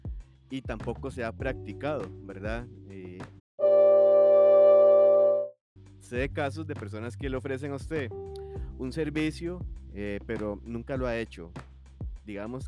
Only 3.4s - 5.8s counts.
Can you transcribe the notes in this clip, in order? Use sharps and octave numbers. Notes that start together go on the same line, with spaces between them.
A#2 G4 C5 D5